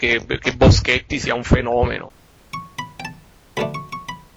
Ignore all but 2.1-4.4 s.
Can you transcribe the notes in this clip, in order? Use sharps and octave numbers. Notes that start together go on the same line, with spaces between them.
C#6
B5
G5
A5
D2 D3 A3 D4 B5
C#6
C#6
B5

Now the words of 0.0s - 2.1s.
che, che Boschetti sia un fenomeno.